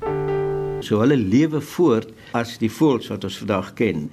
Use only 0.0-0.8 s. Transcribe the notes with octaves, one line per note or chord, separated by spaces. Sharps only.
A4
D3 G4
G4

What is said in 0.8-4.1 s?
So hulle lewe voort as die voëls wat ons vandag ken.